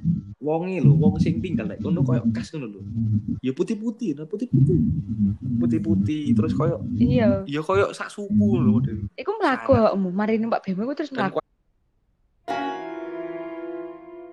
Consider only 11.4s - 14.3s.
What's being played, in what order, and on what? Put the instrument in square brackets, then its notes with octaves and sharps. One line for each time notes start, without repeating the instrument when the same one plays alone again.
[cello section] E3 F4 [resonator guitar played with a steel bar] C#4 F#4 A#4 [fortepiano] F5 G#5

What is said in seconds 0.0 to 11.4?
wongi lho wong sing tinggal nek kono koyo kas ngono lho. Ya putih-putih nah putih-putih. Putih-putih terus koyo Iya. ya koyo sak suku lho model Iku mlaku awakmu, mari numpak bemo iku terus mlaku.